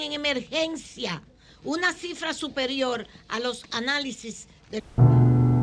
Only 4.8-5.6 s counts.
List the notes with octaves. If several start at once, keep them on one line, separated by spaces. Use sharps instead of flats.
E1 D2 B2 D3 F3